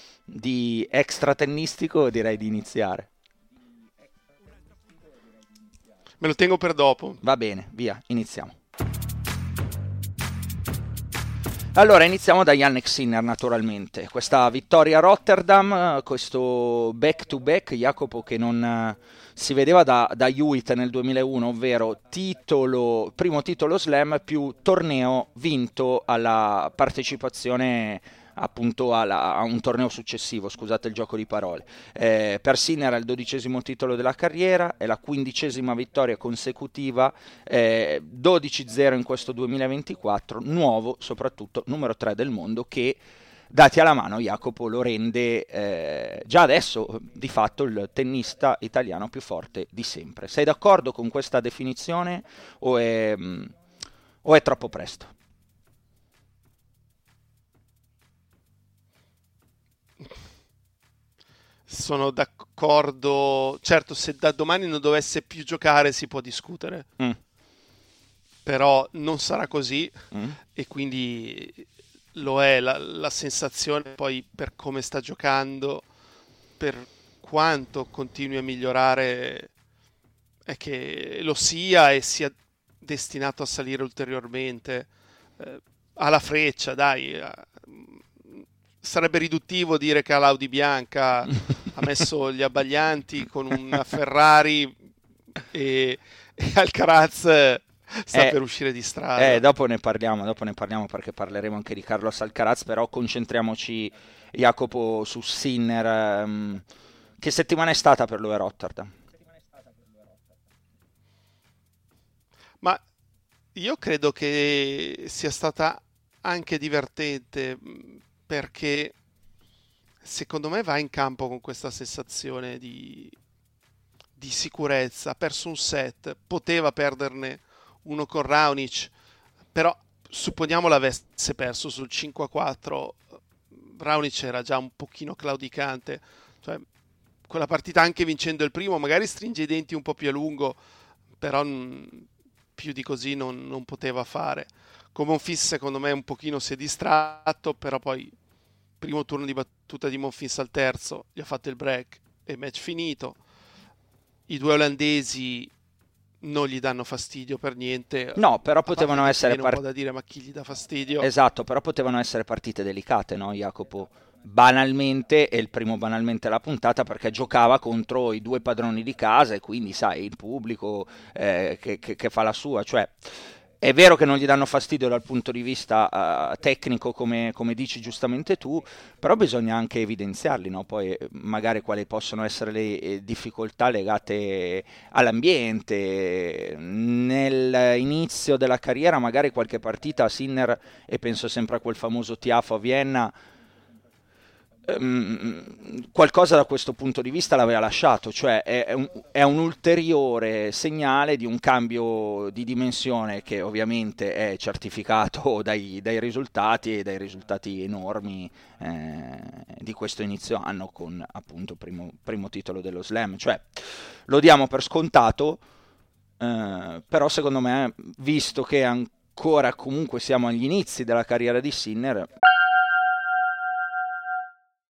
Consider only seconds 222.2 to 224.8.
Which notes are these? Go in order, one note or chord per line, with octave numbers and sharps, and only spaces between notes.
F#5 F6 G6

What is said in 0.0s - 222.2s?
di extra tennistico, direi di iniziare. Me lo tengo per dopo. Va bene, via, iniziamo. Allora, iniziamo da Yannick Sinner naturalmente. Questa vittoria a Rotterdam, questo back-to-back, Jacopo che non eh, si vedeva da, da Hewitt nel 2001, ovvero titolo, primo titolo slam più torneo vinto alla partecipazione appunto alla- a un torneo successivo, scusate il gioco di parole. Eh, per Sinner è il dodicesimo titolo della carriera, è la quindicesima vittoria consecutiva, eh, 12-0 in questo 2024, nuovo soprattutto numero 3 del mondo che dati alla mano Jacopo lo rende eh, già adesso di fatto il tennista italiano più forte di sempre. Sei d'accordo con questa definizione o è, mm, o è troppo presto? Sono d'accordo. Certo, se da domani non dovesse più giocare si può discutere, Mm, però non sarà così mm. e quindi lo è la, la sensazione poi per come sta giocando, per quanto continui a migliorare, è che lo sia e sia destinato a salire ulteriormente. Eh, alla freccia, dai. eh, sarebbe riduttivo dire che all'Audi bianca ha messo gli abbaglianti con una Ferrari e, e Alcaraz sta eh, per uscire di strada. Eh, dopo ne parliamo, dopo ne parliamo perché parleremo anche di Carlos Alcaraz, però concentriamoci Jacopo su Sinner. Um, che settimana è stata per lui a Rotterdam? Ma io credo che sia stata anche divertente perché secondo me va in campo con questa sensazione di, di sicurezza. Ha perso un set, poteva perderne uno con Raonic, però supponiamo l'avesse perso sul 5-4, Raonic era già un pochino claudicante, cioè quella partita anche vincendo il primo, magari stringe i denti un po' più a lungo, però più di così non, non poteva fare. Come Monfils secondo me un pochino si è distratto, però poi primo turno di battuta di Monfils al terzo, gli ha fatto il break e match finito. I due olandesi non gli danno fastidio per niente. No, però potevano essere partite. Part... da dire, ma chi gli dà fastidio? Esatto, però potevano essere partite delicate, no, Jacopo? Banalmente, e il primo banalmente la puntata, perché giocava contro i due padroni di casa e quindi, sai, il pubblico eh, che, che, che fa la sua, cioè è vero che non gli danno fastidio dal punto di vista uh, tecnico, come, come, dici giustamente tu, però bisogna anche evidenziarli, no? poi magari quali possono essere le eh, difficoltà legate all'ambiente. Nell'inizio della carriera, magari qualche partita Sinner, e penso sempre a quel famoso Tiafo a Vienna, Um, qualcosa da questo punto di vista l'aveva lasciato, cioè è un, è un, ulteriore segnale di un cambio di dimensione che ovviamente è certificato dai, dai risultati e dai risultati enormi eh, di questo inizio anno con appunto primo, primo titolo dello slam, cioè lo diamo per scontato, eh, però secondo me visto che ancora comunque siamo agli inizi della carriera di Sinner,